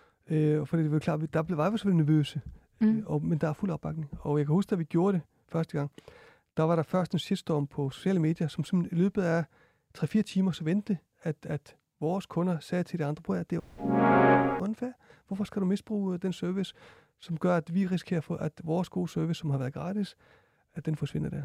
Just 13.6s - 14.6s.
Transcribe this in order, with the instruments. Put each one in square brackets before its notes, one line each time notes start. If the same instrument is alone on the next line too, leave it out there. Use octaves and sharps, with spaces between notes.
[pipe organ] C3 F#3 G#3 A#3 C#4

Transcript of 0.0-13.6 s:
Øh, fordi det var klart, der blev, var vi selvfølgelig nervøse. Mm. Øh, og, men der er fuld opbakning. Og jeg kan huske, da vi gjorde det første gang, der var der først en shitstorm på sociale medier, som simpelthen i løbet af 3-4 timer så ventede, at, at vores kunder sagde til de andre, at det er